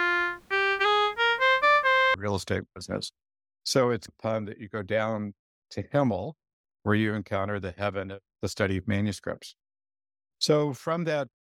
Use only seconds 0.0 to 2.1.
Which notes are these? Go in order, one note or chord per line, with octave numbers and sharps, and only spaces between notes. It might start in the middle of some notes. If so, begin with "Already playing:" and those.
Already playing: F4
G4
G4
G#4
A#4
C5
D5
C5